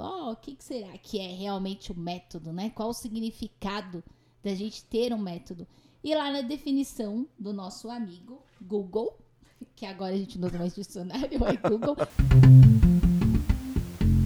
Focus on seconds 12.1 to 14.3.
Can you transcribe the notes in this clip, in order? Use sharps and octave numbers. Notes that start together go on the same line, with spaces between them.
C#3
C3
C3
A2
F3
F3
D1
D4
C4
F2
F1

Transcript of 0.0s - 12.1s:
Oh, o que, que será que é realmente o método, né? Qual o significado da gente ter um método? E lá na definição do nosso amigo Google, que agora a gente não usa mais dicionário, é Google.